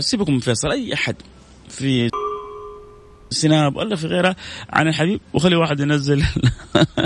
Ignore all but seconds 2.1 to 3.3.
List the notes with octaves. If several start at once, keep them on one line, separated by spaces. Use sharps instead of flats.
F#4 G#4 C#6 D6